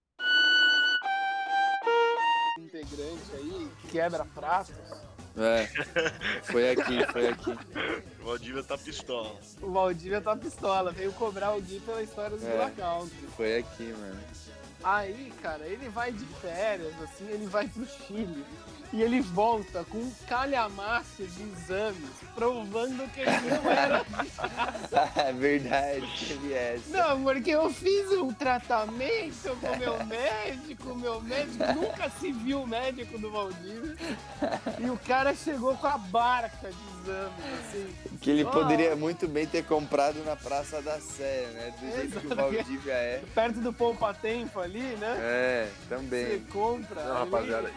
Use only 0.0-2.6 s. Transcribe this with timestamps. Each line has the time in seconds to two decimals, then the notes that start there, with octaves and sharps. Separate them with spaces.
0.22 F#6
1.04 G5
1.49 G5
1.84 A#4
2.18 A#5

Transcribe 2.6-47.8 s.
integrante aí, quebra pratos, É. Foi aqui, foi aqui. O Valdívia tá pistola. o Valdívia tá pistola, veio cobrar o Gui pela história do É. Country. Foi aqui, mano. Aí, cara, ele vai de férias, assim, ele vai pro Chile. E ele volta com um calhamaço de exames, provando que ele não era É verdade, teve essa. Não, porque eu fiz um tratamento com meu médico, meu médico nunca se viu o médico do Valdívia. E o cara chegou com a barca de exames, assim. Que ele Ah. poderia muito bem ter comprado na Praça da Sé, né? Do jeito que o. Valdívia é. Perto do Poupa Tempo ali, né? É, Você também. compra. Não, ali. rapaziada,